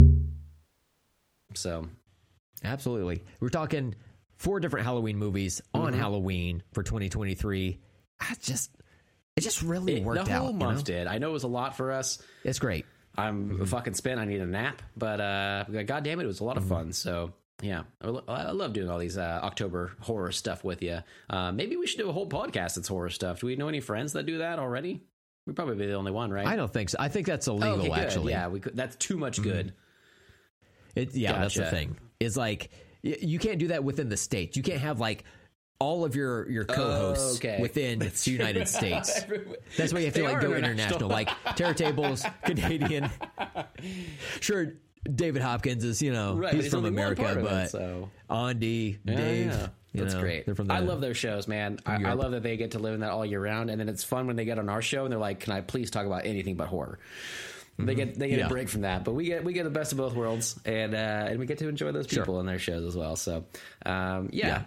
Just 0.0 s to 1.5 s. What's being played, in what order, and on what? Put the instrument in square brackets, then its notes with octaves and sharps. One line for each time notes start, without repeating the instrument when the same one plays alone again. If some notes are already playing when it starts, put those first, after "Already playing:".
Already playing: [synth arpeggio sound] D#2 C#3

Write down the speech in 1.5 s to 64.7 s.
So Absolutely. We're talking four different Halloween movies on Mm-hmm. Halloween for 2023. I just it just really it- worked the whole out. you month know? did. I know it was a lot for us. It's great. I'm fucking spent. I need a nap, but uh, god damn it, it was a lot of Mm-hmm. fun. So yeah, I love doing all these uh, October horror stuff with you. Uh, maybe we should do a whole podcast that's horror stuff. Do we know any friends that do that already? We probably be the only one, right? I don't think so. I think that's illegal Oh, okay, actually. Yeah, we could, that's too much good. It, yeah, that's the thing. Is like you can't do that within the state. You can't have like all of your your co-hosts Oh, okay. within the United States. That's why you have to like go international. international. like Terror Tables, Canadian. Sure, David Hopkins is you know Right, he's from America, of it, but so. Andy, Yeah, Dave, yeah. That's know, great. They're from the, I love their shows, man. I, I love that they get to live in that all year round, and then it's fun when they get on our show and they're like, "Can I please talk about anything but horror?" They get they get Yeah. a break from that, but we get we get the best of both worlds, and uh, and we get to enjoy those Sure. people in their shows as well. So, um, yeah, Yeah.